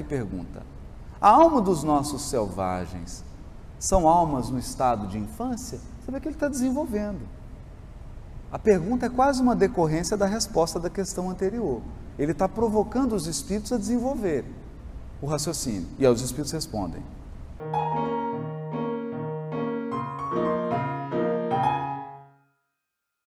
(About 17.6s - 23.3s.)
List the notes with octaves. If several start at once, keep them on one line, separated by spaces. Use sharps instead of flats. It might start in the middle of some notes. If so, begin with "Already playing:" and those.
Already playing: D#3
G#5
A#5
A#3 C#4
A#5
D#3
A#3 C#4
D#3
A#3 C#4
C#3 C6
C#6
F3 A#3 D#4
C6
C#3 F5
F3 A#3 D#4
C#3 G5
G#5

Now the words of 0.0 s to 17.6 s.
pergunta: A alma dos nossos selvagens são almas no estado de infância? Você vê que ele está desenvolvendo. A pergunta é quase uma decorrência da resposta da questão anterior. Ele está provocando os espíritos a desenvolver o raciocínio. E aí os espíritos respondem: